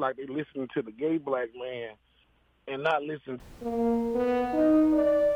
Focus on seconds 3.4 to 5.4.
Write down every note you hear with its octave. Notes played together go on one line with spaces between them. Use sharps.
A#3
B3
D#4
D5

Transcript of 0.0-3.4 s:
like they're listening to the gay black man and not listening